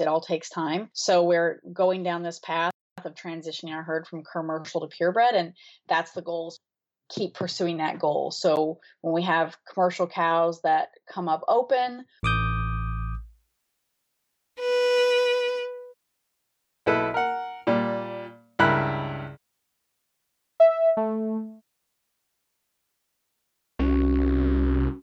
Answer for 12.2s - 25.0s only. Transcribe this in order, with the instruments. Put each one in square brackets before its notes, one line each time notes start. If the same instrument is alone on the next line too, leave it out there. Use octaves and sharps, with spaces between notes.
[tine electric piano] A1 D6 D#6 G6
[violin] B4
[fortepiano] B1 E4 A4 B4
A#4 F#5
A#2 G3
C#2 G2 E4 A#4 B5 F#6
[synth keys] E5
A3
[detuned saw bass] C2 [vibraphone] C#4 F#4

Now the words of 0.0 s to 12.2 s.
it all takes time. So we're going down this path of transitioning our herd from commercial to purebred. And that's the goal keep pursuing that goal. So when we have commercial cows that come up open